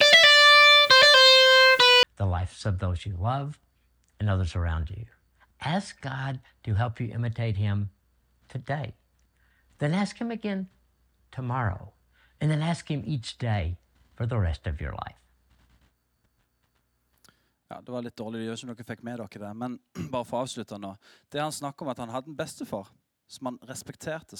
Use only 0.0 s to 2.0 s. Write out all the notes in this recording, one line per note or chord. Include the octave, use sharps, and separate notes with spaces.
D5
E5
D5
C5
D5
C5
B4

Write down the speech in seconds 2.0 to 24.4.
the lives of those you love and others around you. Ask God to help you imitate Him today. Then ask Him again tomorrow. And then ask Him each day for the rest of your life. Ja, Det var litt dårlig, det gjør ikke dere fikk med dere det. Men bare for å avslutte nå. Det han snakker om at han hadde en bestefar som han respekterte,